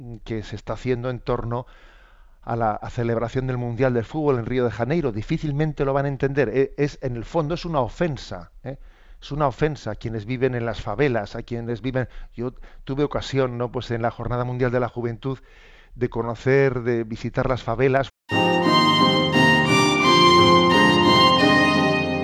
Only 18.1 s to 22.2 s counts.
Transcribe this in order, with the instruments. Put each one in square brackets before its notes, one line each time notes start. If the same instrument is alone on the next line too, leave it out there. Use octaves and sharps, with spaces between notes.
[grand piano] G#2 F3 C4 D#4 G4 [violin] A#5
[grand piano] D#3 A#3 D#4 [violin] C6
[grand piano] F2 D#3 G3 C4 G4
[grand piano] C3 D#3 A#3 [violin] A#5
[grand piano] A#2 G3 D4 [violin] D6
[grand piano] F2 D3 F3 [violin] C6
[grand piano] G#2 F3 C4
[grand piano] F2 D3 F3 G#3 D4 [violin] A#5
[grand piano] F2 C3 G3 C4 D#4 [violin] C6
[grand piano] D#3 G#3 D4 G4 C5 [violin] D#5
[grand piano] F2 D3 G3 C4 G4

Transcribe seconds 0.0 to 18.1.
que se está haciendo en torno a la celebración del Mundial del Fútbol en Río de Janeiro. Difícilmente lo van a entender. E, es, en el fondo es una ofensa. ¿eh? Es una ofensa a quienes viven en las favelas, a quienes viven. Yo tuve ocasión, ¿no? Pues en la Jornada Mundial de la Juventud de conocer, de visitar las favelas.